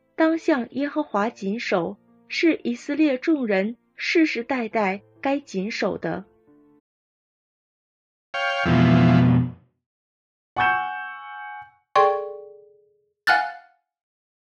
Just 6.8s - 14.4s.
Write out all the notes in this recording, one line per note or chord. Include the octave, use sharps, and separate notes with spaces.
C#5 F5 G5
F2 B2 E3 F3
F#5 G#5 C#6 E6 G6 E7
G#4 A4 D5 G5 C6 C#6
F5 F#5 G#5 F6 F#6 A6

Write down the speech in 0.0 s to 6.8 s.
当向耶和华谨守，是以色列众人世世代代该谨守的。